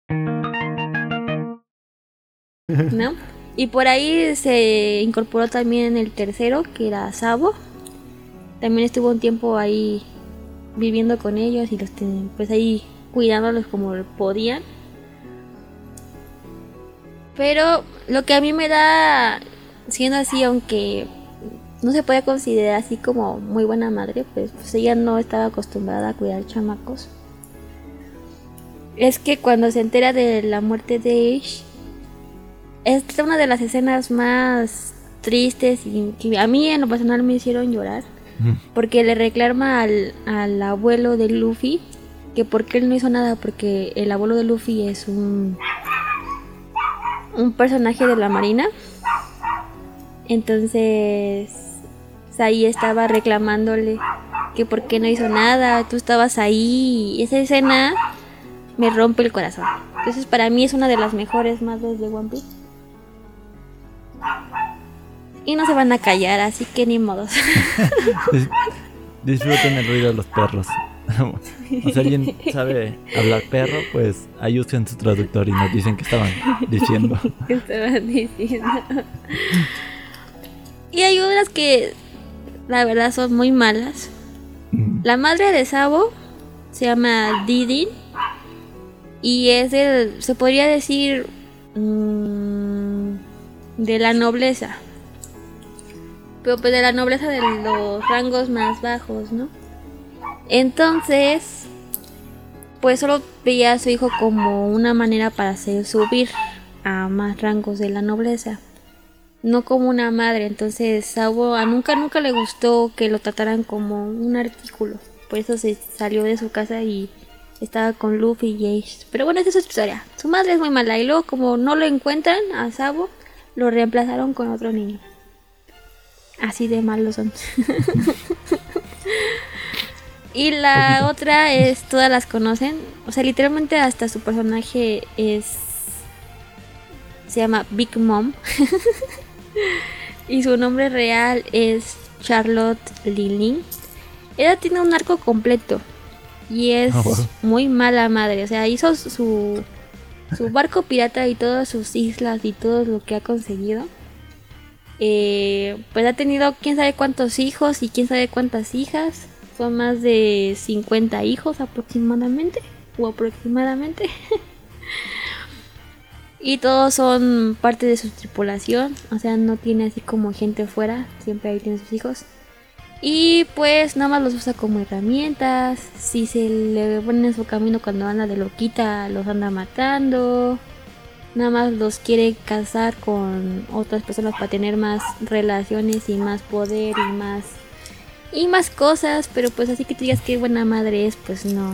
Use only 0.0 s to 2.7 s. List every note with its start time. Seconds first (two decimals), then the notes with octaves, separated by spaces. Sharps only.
0.10 D#3
0.27 A#3
0.44 A#3 D#6
0.54 A#5
0.61 D#3 C6
0.77 D#3 A#5
0.94 A#3 G#5
1.11 A#3 F5
1.28 D#3 D#5